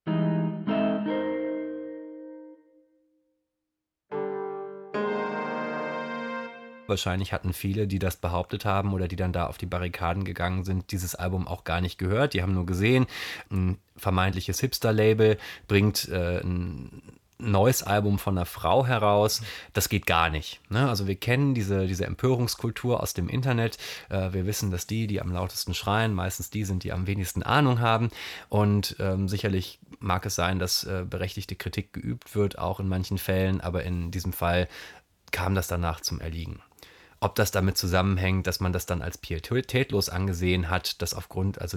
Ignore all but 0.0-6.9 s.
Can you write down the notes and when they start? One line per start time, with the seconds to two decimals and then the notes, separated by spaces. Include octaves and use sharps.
0.07 E3 G3 G#3 D#4
0.67 G#3 C4 D#4 A4 C5 E5
1.06 D#4 A#4 C5
4.12 D3 G3
4.94 B1 D3 D#3 G#3 A#3 C5